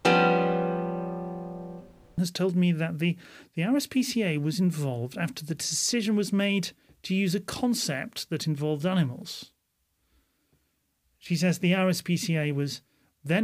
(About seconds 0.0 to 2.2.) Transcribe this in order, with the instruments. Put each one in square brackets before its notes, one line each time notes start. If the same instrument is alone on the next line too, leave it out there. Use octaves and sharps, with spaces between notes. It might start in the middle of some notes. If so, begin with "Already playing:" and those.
[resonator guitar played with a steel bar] F3 G3 B3 C#4